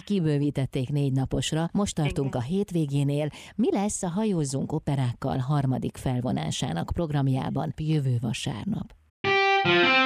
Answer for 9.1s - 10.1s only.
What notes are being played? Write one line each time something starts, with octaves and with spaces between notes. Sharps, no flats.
G4
F3
C4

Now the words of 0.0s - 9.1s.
kibővítették négy naposra. Most tartunk igen. a hétvégénél. Mi lesz a Hajózzunk operákkal harmadik felvonásának programjában jövő vasárnap?